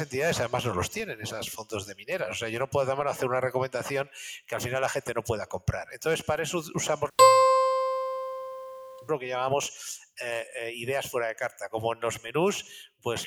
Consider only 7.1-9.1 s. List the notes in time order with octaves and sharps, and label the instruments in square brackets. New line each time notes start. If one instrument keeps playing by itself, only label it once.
[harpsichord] C5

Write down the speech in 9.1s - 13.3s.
lo que llamamos eh, eh, ideas fuera de carta, como en los menús, pues